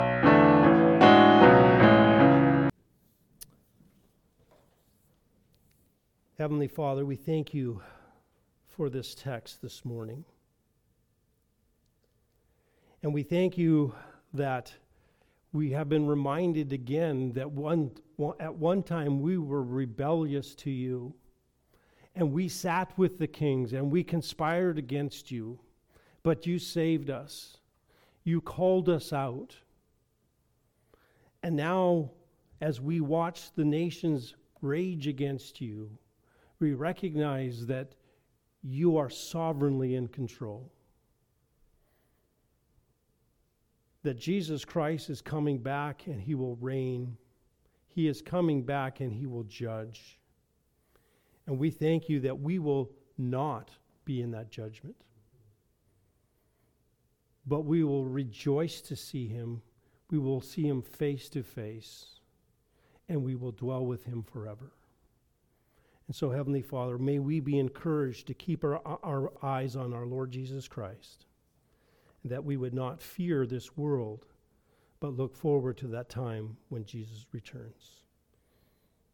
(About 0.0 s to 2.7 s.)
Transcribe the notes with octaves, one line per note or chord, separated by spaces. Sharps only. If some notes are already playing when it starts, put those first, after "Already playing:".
Already playing: B1
E2 D3 A3 D4
A1 A2 E3
A2 G#3 D4 F#4
C#2 B2 F#3 B3
A1 A2 G#3
C#2 C#3 E3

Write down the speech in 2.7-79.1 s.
Heavenly Father, we thank you for this text this morning. And we thank you that we have been reminded again that one, at one time we were rebellious to you, and we sat with the kings and we conspired against you, but you saved us. You called us out. And now, as we watch the nations rage against you, we recognize that you are sovereignly in control. That Jesus Christ is coming back and he will reign. He is coming back and he will judge. And we thank you that we will not be in that judgment. But we will rejoice to see him. We will see him face to face. And we will dwell with him forever. And so, Heavenly Father, may we be encouraged to keep our, our eyes on our Lord Jesus Christ, and that we would not fear this world, but look forward to that time when Jesus returns.